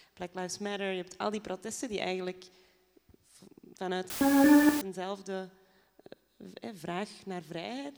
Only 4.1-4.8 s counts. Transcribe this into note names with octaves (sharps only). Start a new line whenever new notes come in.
C#4
D4